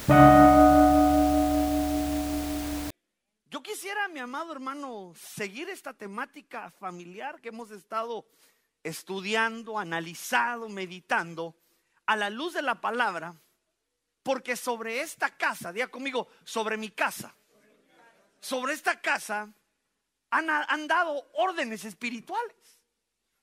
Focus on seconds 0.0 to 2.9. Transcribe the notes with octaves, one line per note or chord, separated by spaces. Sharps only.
C#2 D4 D#5 F#5